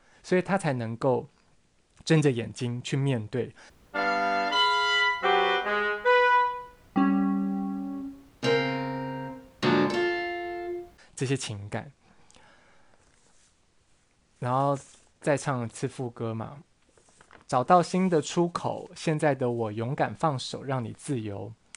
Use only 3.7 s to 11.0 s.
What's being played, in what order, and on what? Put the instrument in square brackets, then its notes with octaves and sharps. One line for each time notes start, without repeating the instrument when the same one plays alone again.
[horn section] G3 B3 D4 F5
G#4 F5 B5
F#3 C4 F#4 G4 B4
G#3
B4
[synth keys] G3 C#4
[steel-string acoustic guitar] C#3 C4 A#4
G#2 D3 F3 F#3 A#3 D4
F4 A4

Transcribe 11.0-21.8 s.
这些情感，然后再唱一次副歌嘛。找到新的出口，现在的我勇敢放手，让你自由，